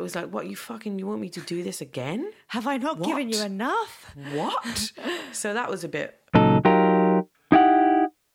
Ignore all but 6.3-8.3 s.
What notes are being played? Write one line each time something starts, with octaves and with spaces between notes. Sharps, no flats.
C#2 A#2 C#3 F#3 D#4 A4
F#3 D#4 F4 G4 A#4
D#4 E4 G4 F#5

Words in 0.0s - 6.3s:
was like, what you fucking, you want me to do this again? Have I not given you enough? What? so that was a bit